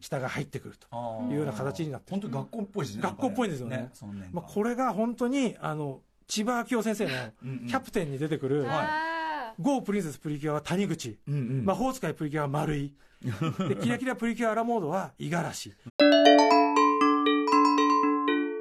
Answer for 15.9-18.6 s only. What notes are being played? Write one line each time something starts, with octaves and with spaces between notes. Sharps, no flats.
D4 D5
E5
A4 F5
A5
D4 B5
A4 C6
D4 D6
A4
B5
D4 C6
B5
A4 C6
C6
D4
F4 A4